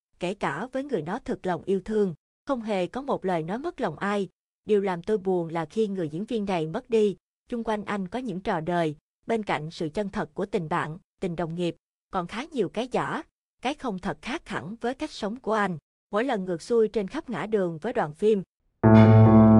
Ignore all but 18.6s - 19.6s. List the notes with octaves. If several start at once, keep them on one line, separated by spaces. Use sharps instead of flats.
A2
A2
A2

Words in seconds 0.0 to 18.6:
kể cả với người nó thực lòng yêu thương. Không hề có một lời nói mất lòng ai. Điều làm tôi buồn là khi người diễn viên này mất đi, chung quanh anh có những trò đời, bên cạnh sự chân thật của tình bạn, tình đồng nghiệp, còn khá nhiều cái giả, cái không thật khác hẳn với cách sống của anh. Mỗi lần ngược xuôi trên khắp ngã đường với đoàn phim,